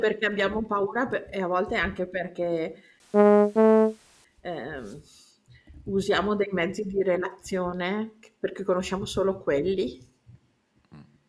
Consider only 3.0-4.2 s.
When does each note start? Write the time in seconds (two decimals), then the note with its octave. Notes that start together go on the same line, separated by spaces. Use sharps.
3.14 G#3
3.56 A3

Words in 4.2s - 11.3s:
ehm, usiamo dei mezzi di relazione che- perché conosciamo solo quelli Mm.